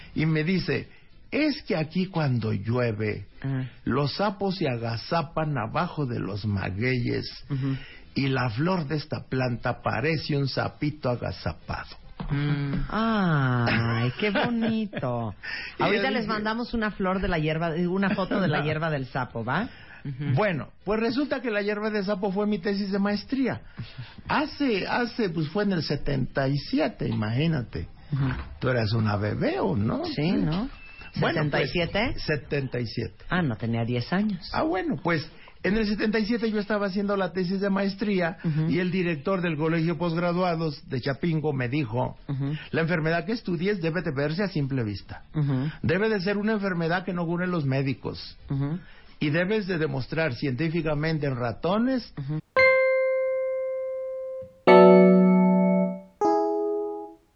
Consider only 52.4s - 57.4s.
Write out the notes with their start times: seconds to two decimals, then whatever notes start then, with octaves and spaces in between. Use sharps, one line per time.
52.57 C5 C7
54.67 F#3 B3 D5 E5 A5 C#7
56.21 E4 G#4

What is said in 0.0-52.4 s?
Y me dice, es que aquí cuando llueve, Ah. los sapos se agazapan abajo de los magueyes y la flor de esta planta parece un sapito agazapado. Ay, qué bonito. Ahorita les mandamos una flor de la hierba, una foto de la hierba del sapo, ¿va? Bueno, pues resulta que la hierba de sapo fue mi tesis de maestría. Hace, hace, pues fue en el 77, imagínate. Tú eras una bebé o no? Sí, ¿no? Bueno, pues, ¿77? 77. Ah, no, tenía 10 años. Ah, bueno, pues en el 77 yo estaba haciendo la tesis de maestría y el director del colegio posgraduados de Chapingo me dijo, la enfermedad que estudies debe de verse a simple vista. Debe de ser una enfermedad que no curen los médicos. Y debes de demostrar científicamente en ratones